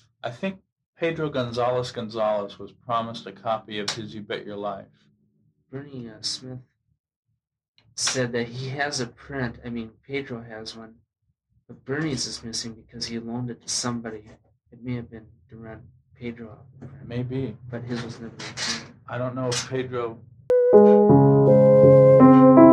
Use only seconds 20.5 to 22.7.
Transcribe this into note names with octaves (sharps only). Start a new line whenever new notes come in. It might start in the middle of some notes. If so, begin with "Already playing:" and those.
Already playing: B4
G#3
C#3
G#3 C5
C#3
C4
E4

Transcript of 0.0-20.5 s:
I think Pedro Gonzalez Gonzalez was promised a copy of his You Bet Your Life. Bernie uh, Smith said that he has a print. I mean, Pedro has one, but Bernie's is missing because he loaned it to somebody. It may have been run Pedro off the print, Maybe. but his was never returned. I don't know if Pedro